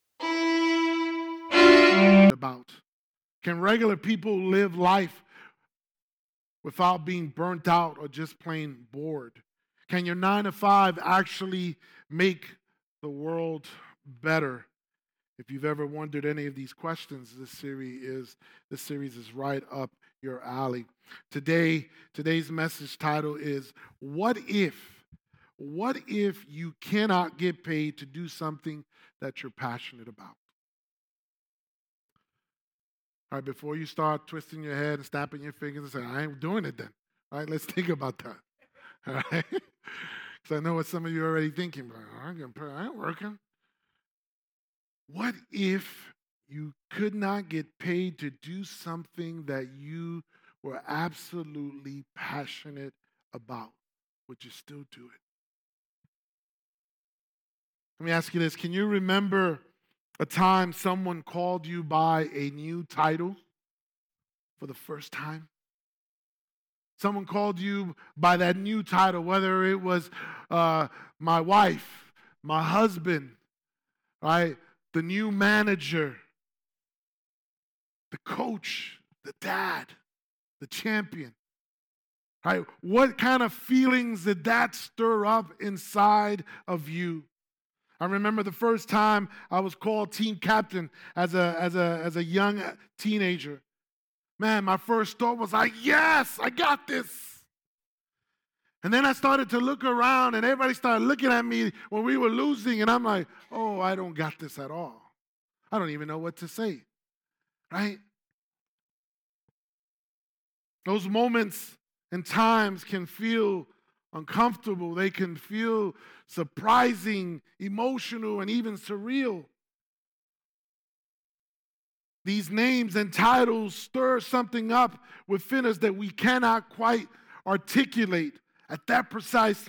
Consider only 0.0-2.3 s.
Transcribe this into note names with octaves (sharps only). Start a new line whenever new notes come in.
E4
D4 F4 F#4 E5
G3